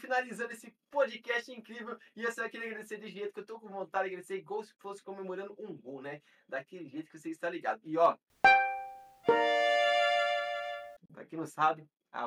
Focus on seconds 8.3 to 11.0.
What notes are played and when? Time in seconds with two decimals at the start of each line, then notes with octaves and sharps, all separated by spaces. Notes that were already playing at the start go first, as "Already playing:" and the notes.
8.44 G5
9.29 A#4 D5 F5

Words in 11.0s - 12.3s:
pra quem não sabe, a